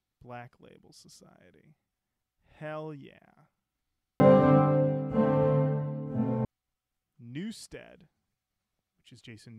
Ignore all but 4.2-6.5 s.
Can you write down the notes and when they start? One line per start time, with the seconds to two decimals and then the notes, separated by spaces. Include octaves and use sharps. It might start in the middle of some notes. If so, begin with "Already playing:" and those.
Already playing: D3 G3 C4
5.12 D3 A3 C4
6.11 B2 A3 C4